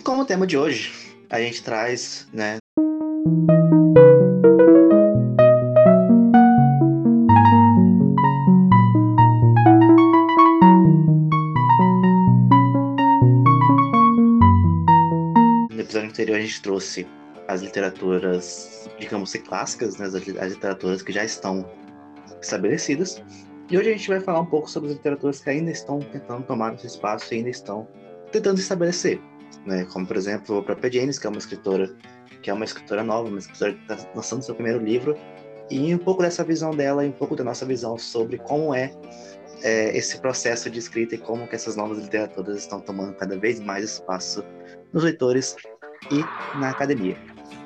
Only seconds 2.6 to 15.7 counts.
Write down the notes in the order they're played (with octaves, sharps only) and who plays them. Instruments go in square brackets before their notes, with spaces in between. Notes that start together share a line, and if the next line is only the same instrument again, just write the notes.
[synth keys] D#4
D#4
E3
E3 D#5
D#4
C#3 B4
F#3
E4 A#4
B4
E4
C#5
G#3 D#5
B2
B2 D#5
B2
D#5
F#3 E5
A#3
A#3 F#5
C#3
E4
A#3
G#2 A#5
G#5
A#5
A#3
F#3
C#3
B5
C#3 A#5
F#3
A#2 B5
D#4
A#2 A#5
A#2
G#5
E4 F#5
A#5
E4
C#6
E4 B5
B5
E4 C#6
B5
F#3 A#5
D#3
D#3
D#3 C#6
B2 B5
A#5
F#3 B5
F#3 A#5
B2
C#4 B5
C#4
C#4 A#5
B2
D#3 C#6
B5
C#4
C#6
A#3 C#6
A#3
F#2 B5
E3
E3 A#5
E3
A#3 A#5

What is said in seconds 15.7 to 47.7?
no episódio anterior a gente trouxe as literaturas, digamos assim, clássicas, né, as, as literaturas que já estão estabelecidas. E hoje a gente vai falar um pouco sobre as literaturas que ainda estão tentando tomar esse espaço e ainda estão tentando estabelecer. Né? Como, por exemplo, a própria James, que é uma escritora que é uma escritora nova, uma escritora que está lançando seu primeiro livro e um pouco dessa visão dela e um pouco da nossa visão sobre como é, é, esse processo de escrita e como que essas novas literaturas estão tomando cada vez mais espaço nos leitores e na academia.